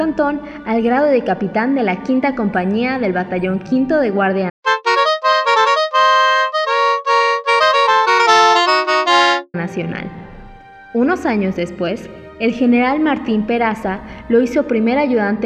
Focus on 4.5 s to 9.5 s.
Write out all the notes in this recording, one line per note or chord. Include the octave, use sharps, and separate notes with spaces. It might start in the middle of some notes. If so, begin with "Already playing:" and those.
A4 C5
F#4 A#4
A#4 C#5
D#5
C5 D#5
A#4 C#5
A4 C5
A#4 C#5
D#5
C5 D#5
D#5
A#4 C#5
A#4 C#5
A#4 C#5
C5 D#5
A#4 C#5
A4 C5
F#4 A#4
A#4
F4 A4
F4
D#4 F#4
D#4 F#4
C#4 F4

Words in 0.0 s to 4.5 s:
Cantón al grado de capitán de la quinta compañía del batallón quinto de Guardia